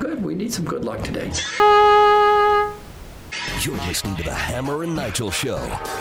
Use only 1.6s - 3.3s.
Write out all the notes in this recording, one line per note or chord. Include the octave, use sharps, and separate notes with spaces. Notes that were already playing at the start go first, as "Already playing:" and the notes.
Already playing: G#4